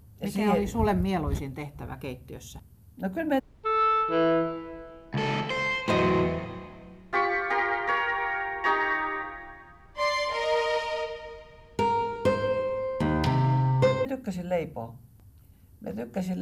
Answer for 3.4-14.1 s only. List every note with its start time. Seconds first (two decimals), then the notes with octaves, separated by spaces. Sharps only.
3.65 A4
4.10 E3
5.14 C#2 A4
5.50 C5
5.88 E2 A2 F#3 C5 D#5
7.13 F4 G4 B5 C#6
7.50 G4 A#4 C6
7.87 A#4 C#5
8.64 D#4 G4 C#5 A#5
9.98 D5 C6
10.32 A#4 D#5
11.79 A#4
12.25 C5
13.00 D#2
13.26 C3
13.82 C5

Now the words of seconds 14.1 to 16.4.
tykkäsin leipoa. Mä tykkäsin